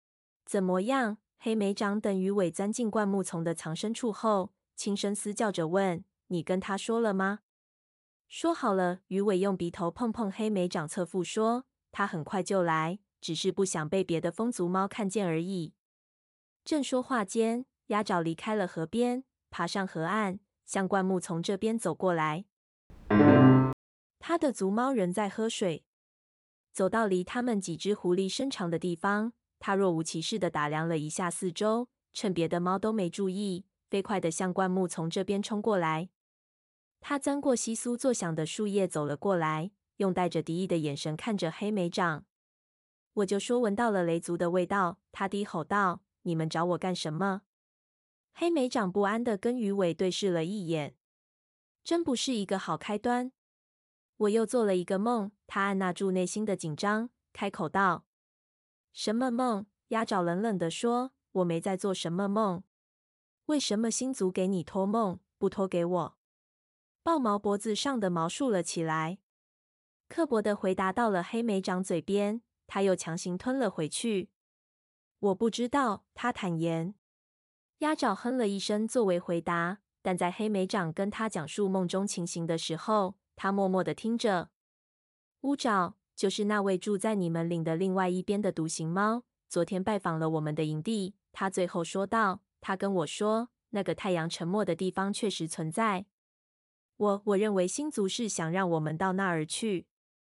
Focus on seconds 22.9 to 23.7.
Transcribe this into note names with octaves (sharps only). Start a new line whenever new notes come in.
G#2
D3
C3